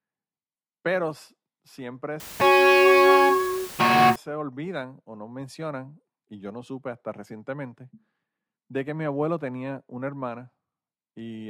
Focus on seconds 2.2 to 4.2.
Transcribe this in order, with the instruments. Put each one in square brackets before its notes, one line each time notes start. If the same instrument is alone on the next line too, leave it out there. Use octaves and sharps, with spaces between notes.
[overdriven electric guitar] C#4 [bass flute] F#4 [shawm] C#5
[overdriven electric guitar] A#2 F#4 [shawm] C#5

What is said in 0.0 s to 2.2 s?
Pero siempre